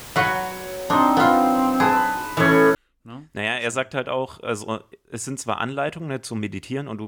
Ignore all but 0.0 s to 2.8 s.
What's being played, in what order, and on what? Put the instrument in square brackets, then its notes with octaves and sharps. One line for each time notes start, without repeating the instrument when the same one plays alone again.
[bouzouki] F#3 [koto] F#4 B4
[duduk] C4 [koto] D4 [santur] D#4 C5
[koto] B3 F4
[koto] G#4 [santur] B4 A5
[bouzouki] A2 E4 [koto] E3 [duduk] C#4 [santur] B4 C#5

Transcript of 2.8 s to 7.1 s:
Ne? Naja, er sagt halt auch, also es sind zwar Anleitungen ne, zum Meditieren und du